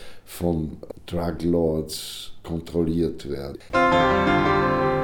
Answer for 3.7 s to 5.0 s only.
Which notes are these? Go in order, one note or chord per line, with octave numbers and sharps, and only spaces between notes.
C4 F4
F2 F4
G4
G3
D3 F4
F4
G3 G4
C4
G4